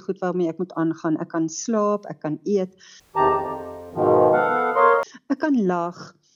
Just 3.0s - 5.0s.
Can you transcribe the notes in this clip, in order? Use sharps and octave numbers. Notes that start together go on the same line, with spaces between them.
E2 C3 D#3 G4 A5 A#5
F2
G#2 B2 D#3 F3
B3 A4 F5 F#5
A#4 C#5 D#5 F5 C6